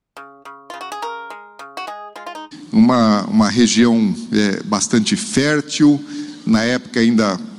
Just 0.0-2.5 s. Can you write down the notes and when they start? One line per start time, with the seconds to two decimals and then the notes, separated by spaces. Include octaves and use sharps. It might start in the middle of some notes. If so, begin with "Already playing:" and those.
0.17 C#3
0.45 C#3
0.70 C#3 F4
0.81 F#4
0.92 G#4
1.02 C#3 A#4
1.30 G#3
1.59 C#3
1.77 F#4
1.87 G#3 G#4
2.16 G#3 F4
2.26 F4
2.35 D#4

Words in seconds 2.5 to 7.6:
uma, uma região é, bastante fértil, na época ainda